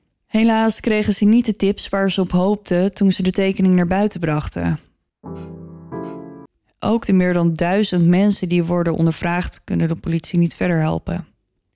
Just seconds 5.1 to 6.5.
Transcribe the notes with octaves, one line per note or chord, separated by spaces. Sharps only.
F2 E3 G3
C#3 F3 A3 E4 G4